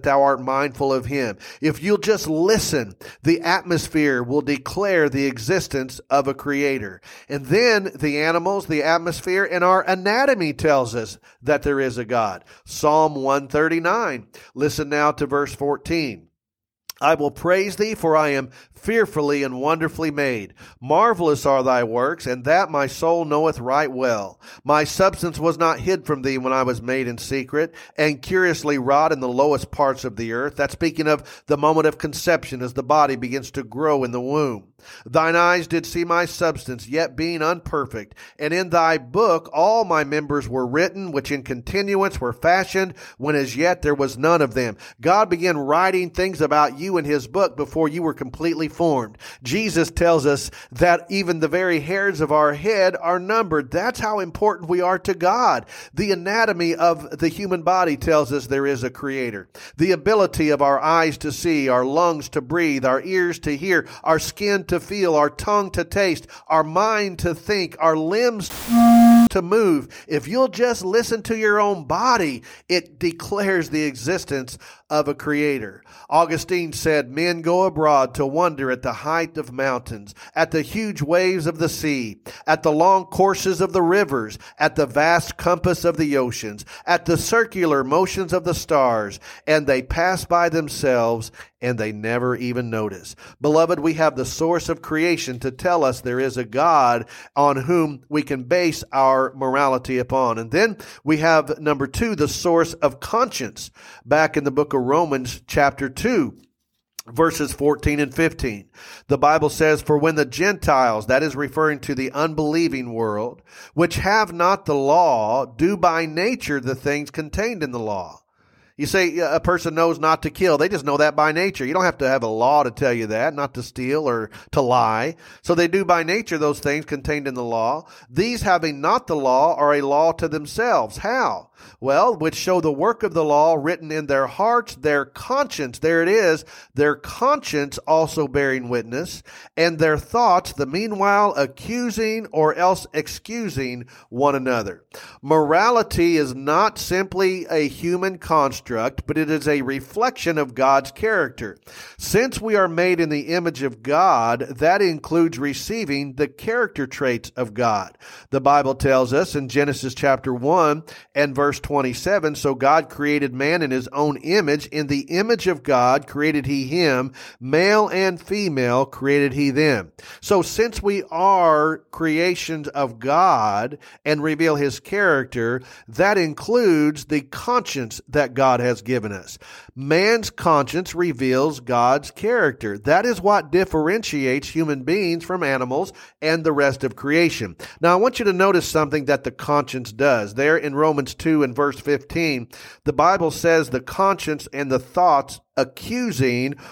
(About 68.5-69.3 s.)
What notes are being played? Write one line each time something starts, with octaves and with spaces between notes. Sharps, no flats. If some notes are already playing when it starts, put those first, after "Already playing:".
A#3